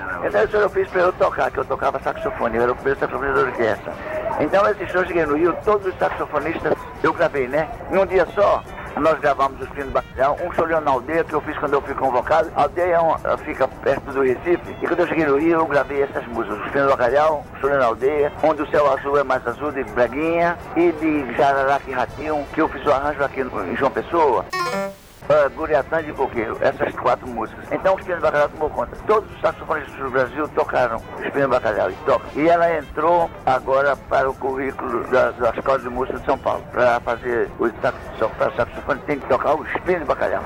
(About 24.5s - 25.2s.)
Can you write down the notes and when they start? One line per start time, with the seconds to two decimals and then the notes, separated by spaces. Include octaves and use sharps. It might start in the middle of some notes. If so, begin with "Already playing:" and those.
24.53 F#4
24.59 F4
24.66 B3
24.72 G3